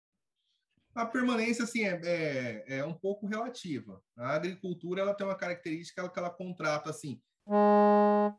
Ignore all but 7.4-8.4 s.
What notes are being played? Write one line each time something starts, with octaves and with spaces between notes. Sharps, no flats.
G#3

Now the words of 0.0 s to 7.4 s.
A permanência, assim, é, é, é, um pouco relativa. A agricultura, ela tem uma característica que ela contrata, assim,